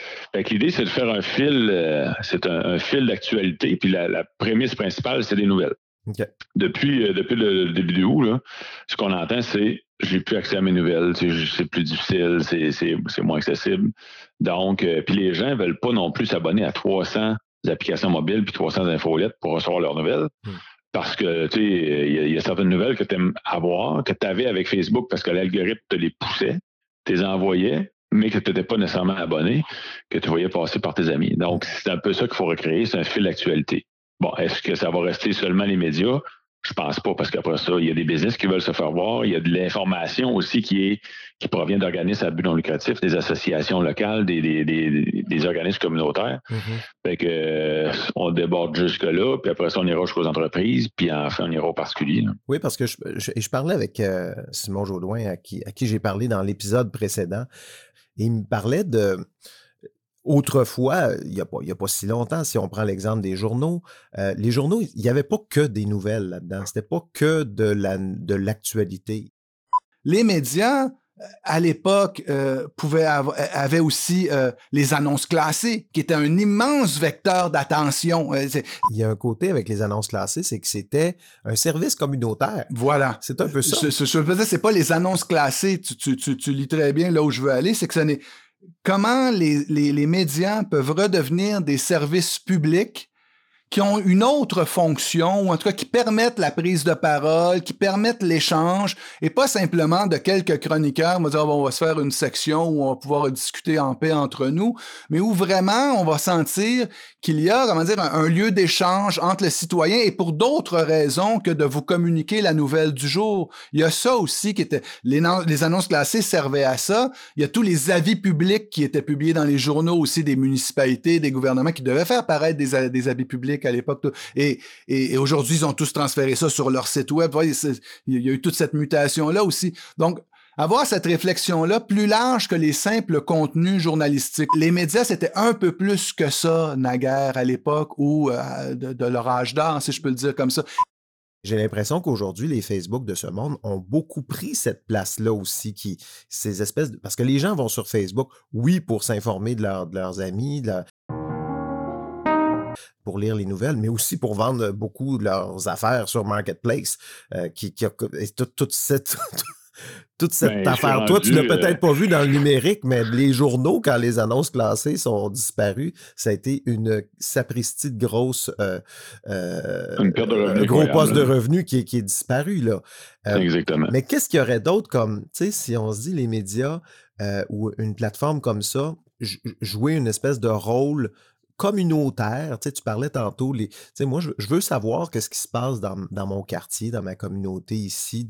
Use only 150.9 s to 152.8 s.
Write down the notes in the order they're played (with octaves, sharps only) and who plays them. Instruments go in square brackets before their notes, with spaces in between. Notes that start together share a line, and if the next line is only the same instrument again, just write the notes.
[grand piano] D#2
D#2
C#4
C#4
F4
F4
[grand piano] G3 [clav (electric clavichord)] D#4
[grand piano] A#2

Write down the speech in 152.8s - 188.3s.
pour lire les nouvelles, mais aussi pour vendre beaucoup de leurs affaires sur Marketplace, euh, qui, qui a toute cette, toute cette ben, affaire. Toi, tu l'as peut-être pas vu dans le numérique, mais les journaux, quand les annonces classées sont disparues, ça a été une sapristie de grosse. Euh, euh, un gros poste de revenus qui, qui est disparu, là. Euh, Exactement. Mais qu'est-ce qu'il y aurait d'autre comme, tu sais, si on se dit les médias ou une plateforme comme ça, jouer une espèce de rôle communautaire. Tu, sais, tu parlais tantôt, les, tu sais, moi, je, veux savoir qu'est-ce qui se passe dans, mon quartier, dans ma communauté ici.